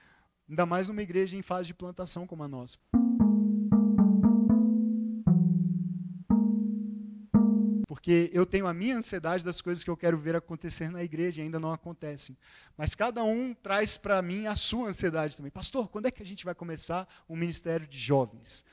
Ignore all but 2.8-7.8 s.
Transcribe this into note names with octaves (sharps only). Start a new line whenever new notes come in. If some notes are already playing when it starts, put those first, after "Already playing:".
A#3 C4
G#3 A#3
G#3 A#3
G3 A3
G#3 A#3
A3 B3
E3 F#3
G#3 A#3
G#3 A#3